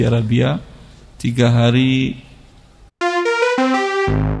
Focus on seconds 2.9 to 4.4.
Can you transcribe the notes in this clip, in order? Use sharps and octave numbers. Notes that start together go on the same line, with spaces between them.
F4
A#4
B4
C4
G4
G#1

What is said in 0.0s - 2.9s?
Arabia, tiga hari